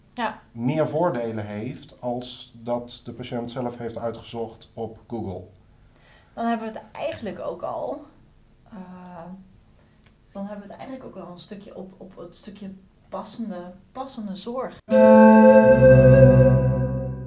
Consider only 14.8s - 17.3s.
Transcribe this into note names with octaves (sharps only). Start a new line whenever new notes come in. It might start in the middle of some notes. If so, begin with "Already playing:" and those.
A3 C5
C2 B2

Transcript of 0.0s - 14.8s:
Ja. meer voordelen heeft als dat de patiënt zelf heeft uitgezocht op Google. Dan hebben we het eigenlijk ook al. eh, dan hebben we het eigenlijk ook al een stukje op, op het stukje passende, passende zorg.